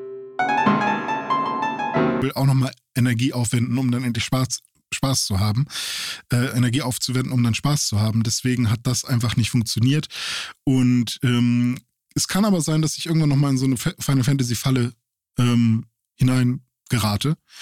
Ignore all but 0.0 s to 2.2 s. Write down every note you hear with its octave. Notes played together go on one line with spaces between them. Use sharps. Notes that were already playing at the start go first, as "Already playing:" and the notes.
Already playing: C3
F#5
G#5
A5
G#1 G#2 D#3 C6
G#5
A5
A5
C6
C6
A5
G#5
D#2 D#3 F#3 C4 E5